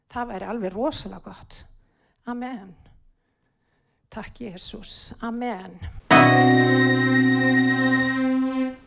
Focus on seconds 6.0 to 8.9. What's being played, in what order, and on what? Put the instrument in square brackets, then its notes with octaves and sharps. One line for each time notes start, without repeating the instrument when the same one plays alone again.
[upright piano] B2 D4 F#5 [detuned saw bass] C4 [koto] E4 F#4 D#5 [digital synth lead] A#6